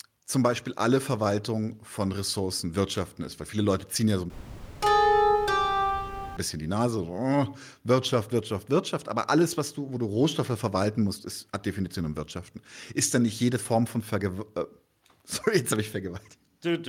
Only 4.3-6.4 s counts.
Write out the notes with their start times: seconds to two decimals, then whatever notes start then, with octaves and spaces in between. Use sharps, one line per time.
4.82 G#4 A4
5.48 G4